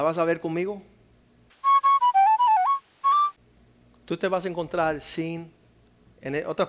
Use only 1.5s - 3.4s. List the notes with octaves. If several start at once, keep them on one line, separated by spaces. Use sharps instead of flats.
C#6
C#6
B5
G5
A5
B5
A5
F#5
C#6
C#6
D6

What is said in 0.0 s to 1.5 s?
vas a ver conmigo?